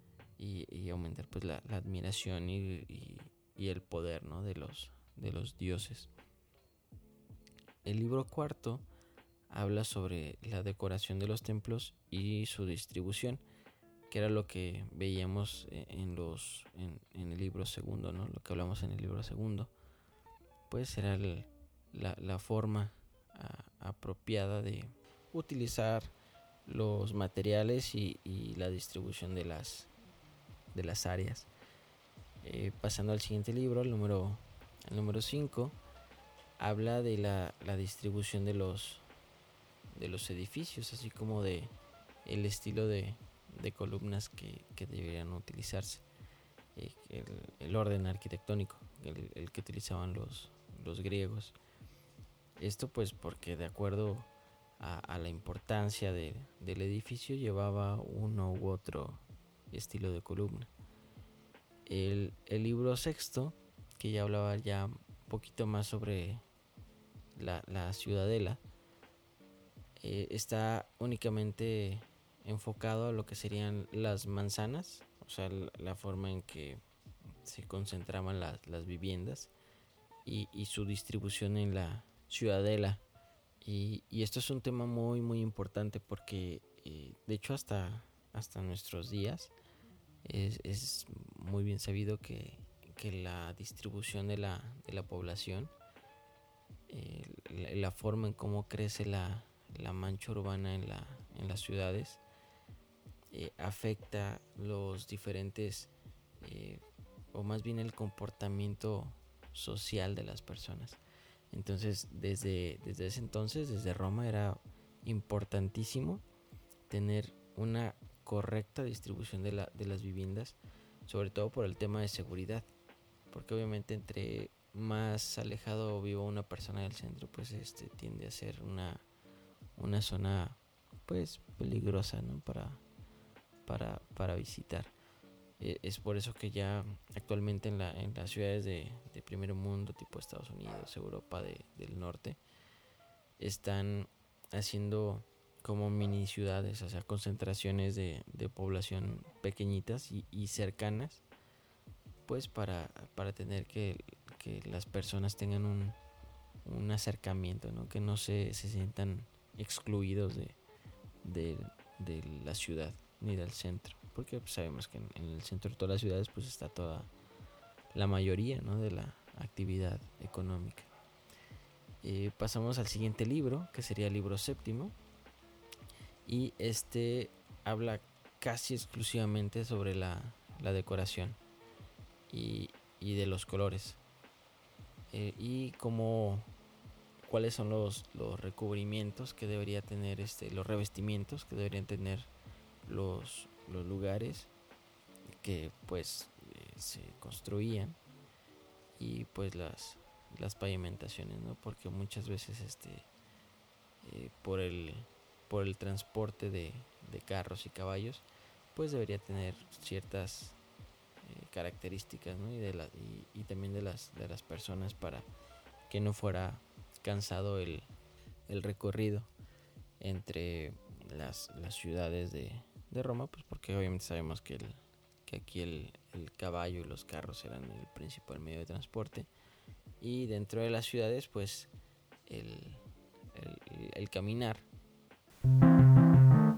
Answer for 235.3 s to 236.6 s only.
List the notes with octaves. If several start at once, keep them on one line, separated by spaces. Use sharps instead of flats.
C3
E3 C4
C3
E3 C4
C3
D#3 A3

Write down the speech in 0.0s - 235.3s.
y, aumentar pues la, admiración y, y, y, el poder ¿no? de, los, de los dioses. El libro cuarto habla sobre la decoración de los templos y su distribución, que era lo que veíamos eh, en, los, en, en el libro segundo, ¿no? lo que hablamos en el libro segundo, pues era la, la, forma apropiada de utilizar los materiales y, la distribución de las, de las áreas. Eh, pasando al siguiente libro, el número 5, el número cinco, habla de la, la distribución de los de los edificios, así como de el estilo de, de columnas que, que, deberían utilizarse, eh, el, el, orden arquitectónico, el, el, que utilizaban los, los griegos. Esto pues porque de acuerdo a, la importancia de, del edificio llevaba uno u otro estilo de columna. El, el libro sexto, que ya hablaba ya un poquito más sobre la, la ciudadela, eh, está únicamente enfocado a lo que serían las manzanas, o sea, la, forma en que se concentraban la, las viviendas y, y, su distribución en la ciudadela. Y, y, esto es un tema muy, muy importante porque, eh, de hecho, hasta, hasta nuestros días es, es muy bien sabido que, que, la distribución de la, de la población, eh, la, la forma en cómo crece la, la mancha urbana en, la, en las ciudades eh, afecta los diferentes, eh, o más bien el comportamiento social de las personas. Entonces, desde, desde ese entonces, desde Roma, era importantísimo tener una correcta distribución de, la, de las viviendas, sobre todo por el tema de seguridad, porque obviamente entre más alejado viva una persona del centro, pues este tiende a ser una una zona pues peligrosa ¿no? para, para, para visitar. Eh, es por eso que ya actualmente en, la, en las ciudades de, de primer mundo, tipo Estados Unidos, Europa de, del Norte, están haciendo como mini ciudades, o sea, concentraciones de, población pequeñitas y, cercanas, pues para, para tener que, las personas tengan un, un acercamiento, ¿no? que no se, se sientan excluidos de, de, la ciudad ni del centro, porque pues, sabemos que en, el centro de todas las ciudades pues está toda la mayoría ¿no? de la actividad económica. Eh, pasamos al siguiente libro, que sería el libro séptimo, y este habla casi exclusivamente sobre la, decoración y, de los colores eh, y cómo cuáles son los, los recubrimientos que debería tener este los revestimientos que deberían tener los, los lugares que pues eh, se construían y pues las las pavimentaciones no porque muchas veces este eh, por el por el transporte de, carros y caballos, pues debería tener ciertas eh, características ¿no? y, de la, y, también de las, de las personas para que no fuera cansado el, el recorrido entre las, las ciudades de, de, Roma, pues porque obviamente sabemos que, el, que aquí el, el, caballo y los carros eran el principal medio de transporte y dentro de las ciudades pues el, el caminar